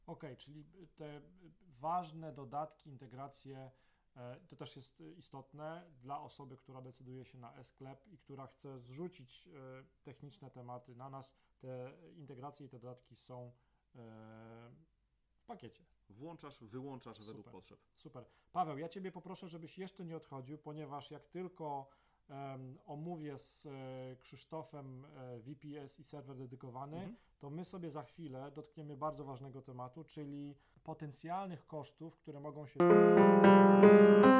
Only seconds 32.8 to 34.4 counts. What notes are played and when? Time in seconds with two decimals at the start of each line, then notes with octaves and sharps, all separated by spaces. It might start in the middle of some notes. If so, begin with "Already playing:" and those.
Already playing: F3
32.90 G#3
33.17 G3
33.44 G3
33.83 G#3
34.23 C4